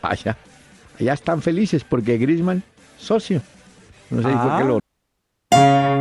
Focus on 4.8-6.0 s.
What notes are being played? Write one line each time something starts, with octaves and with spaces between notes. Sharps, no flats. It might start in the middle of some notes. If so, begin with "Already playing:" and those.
C#3 F5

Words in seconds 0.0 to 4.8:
allá, allá están felices porque Griezmann, socio. No sé si fue Ah. que lo